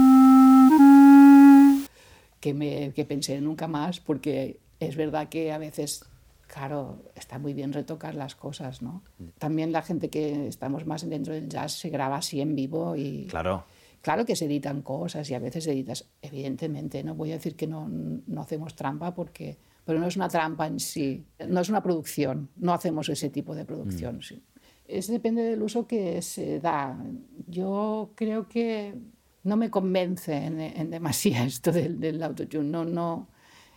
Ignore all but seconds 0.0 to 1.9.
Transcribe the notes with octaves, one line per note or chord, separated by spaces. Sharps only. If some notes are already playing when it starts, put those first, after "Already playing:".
Already playing: C4
D#4
C#4